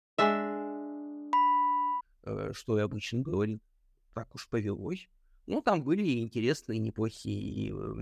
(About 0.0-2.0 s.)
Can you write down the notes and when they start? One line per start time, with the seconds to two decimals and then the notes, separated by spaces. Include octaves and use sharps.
0.18 G#3 D4 E5
1.33 B5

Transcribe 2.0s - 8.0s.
э, что и обычно говорил. Так уж повелось. Но там были интересные, неплохие